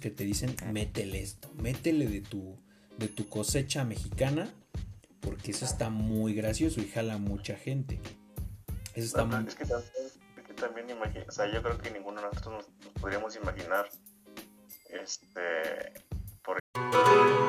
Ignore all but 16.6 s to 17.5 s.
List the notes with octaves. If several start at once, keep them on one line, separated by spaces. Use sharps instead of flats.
B2
A#3 B3 E4 B4
B2 G3 G#3 B3
C#3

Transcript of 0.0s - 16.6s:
que te dicen, métele esto, métele de tu, de tu cosecha mexicana porque eso está muy gracioso y jala mucha gente. Eso está muy... Es que también, o sea, yo creo que ninguno de nosotros nos, podríamos imaginar, este, por